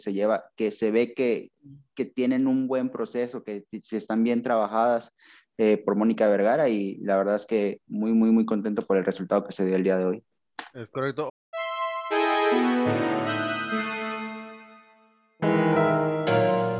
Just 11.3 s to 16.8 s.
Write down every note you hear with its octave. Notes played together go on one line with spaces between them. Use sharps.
E5 C6
E4 G#4 A4 D#5 G5 G#5
B3 F#4
A2 D3 D#4
E5 D#6 F#6 G6
A3 D#6 C7
D#3 E3 G#3
A#4 E5
A#2 F#3 F4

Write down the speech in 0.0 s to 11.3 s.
se lleva, que se ve que, que tienen un buen proceso, que se están bien trabajadas eh, por Mónica Vergara y la verdad es que muy, muy, muy contento por el resultado que se dio el día de hoy. Es correcto.